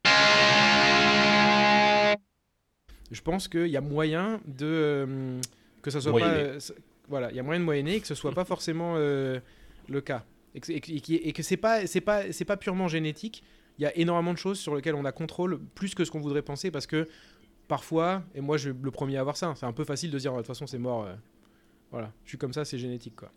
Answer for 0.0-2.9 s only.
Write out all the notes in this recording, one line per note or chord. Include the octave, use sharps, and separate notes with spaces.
G#3 F4